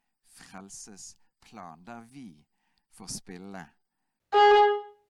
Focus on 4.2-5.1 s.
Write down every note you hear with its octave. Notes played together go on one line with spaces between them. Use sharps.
G#4